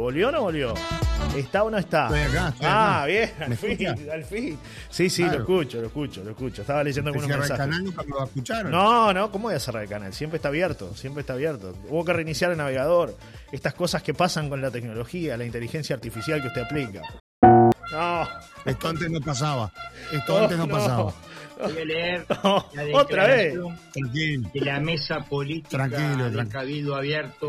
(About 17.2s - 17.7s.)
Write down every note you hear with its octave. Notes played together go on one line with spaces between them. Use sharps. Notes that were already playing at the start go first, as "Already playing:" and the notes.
A#2 F#5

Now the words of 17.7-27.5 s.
No. Esto antes no pasaba. Esto antes no, pasaba. Voy a leer otra vez de la mesa política tranquilo, del Cabildo Abierto.